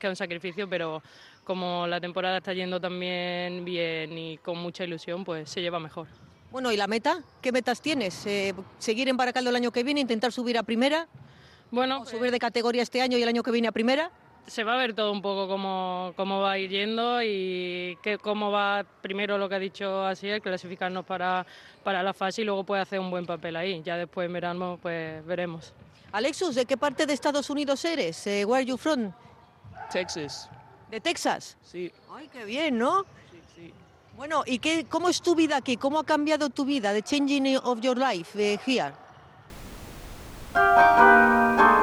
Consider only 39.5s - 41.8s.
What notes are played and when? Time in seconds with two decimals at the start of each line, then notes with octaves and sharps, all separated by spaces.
40.55 G4 F5
40.76 D#4 G5 C#6 D6
40.97 A#3 D#4 G4 B4
41.57 G#3 A3 D4 G#4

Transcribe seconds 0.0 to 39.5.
que es un sacrificio, pero como la temporada está yendo también bien y con mucha ilusión, pues se lleva mejor. Bueno, ¿y la meta? ¿Qué metas tienes? Eh, ¿Seguir en Baracaldo el año que viene, intentar subir a primera? Bueno, ¿O subir de categoría este año y el año que viene a primera? Se va a ver todo un poco cómo, cómo va a ir yendo y que, cómo va primero lo que ha dicho así, el clasificarnos para, para la fase y luego puede hacer un buen papel ahí. Ya después en verano pues veremos. Alexus, ¿de qué parte de Estados Unidos eres? Eh, where are you from? Texas. ¿De Texas? Sí. Ay, qué bien, ¿no? Sí, sí. Bueno, ¿y qué, cómo es tu vida aquí? ¿Cómo ha cambiado tu vida? The changing of your life uh, here.